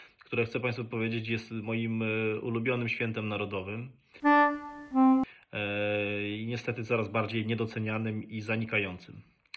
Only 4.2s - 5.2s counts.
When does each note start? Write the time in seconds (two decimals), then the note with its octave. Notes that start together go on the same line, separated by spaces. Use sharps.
4.25 D4
4.93 C4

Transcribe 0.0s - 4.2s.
które chcę Państwu powiedzieć jest moim e, ulubionym świętem narodowym